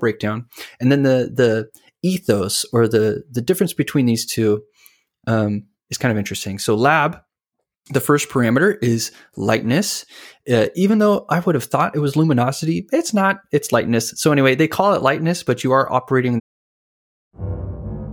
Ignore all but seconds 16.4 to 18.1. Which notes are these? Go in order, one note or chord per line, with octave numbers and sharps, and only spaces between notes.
F#1 B1 E2 G2
G#1 D2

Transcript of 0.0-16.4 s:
breakdown. And then the the ethos or the the difference between these two um, is kind of interesting. So lab, the first parameter is lightness. Uh, even though I would have thought it was luminosity, it's not. It's lightness. So anyway, they call it lightness, but you are operating